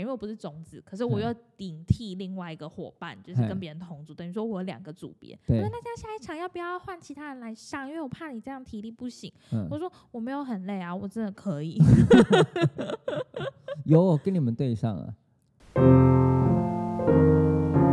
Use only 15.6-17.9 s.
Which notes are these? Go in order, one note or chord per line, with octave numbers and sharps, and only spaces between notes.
F2 C3 F3 C5
A2 F3
C5
F2 D#3 A#4
C#3 F3